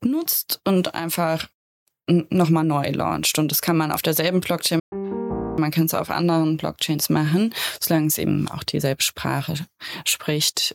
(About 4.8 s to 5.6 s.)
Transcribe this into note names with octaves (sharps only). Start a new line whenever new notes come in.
G3
A#3
A1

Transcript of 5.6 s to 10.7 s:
man kann es auf anderen Blockchains machen, solange es eben auch dieselbe Sprache spricht